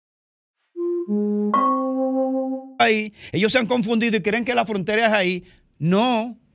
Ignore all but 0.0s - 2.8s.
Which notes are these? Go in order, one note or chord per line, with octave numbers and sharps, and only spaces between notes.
F4
G#3
C4 C#6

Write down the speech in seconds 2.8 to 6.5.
ahí, ellos se han confundido y creen que la frontera es ahí. No,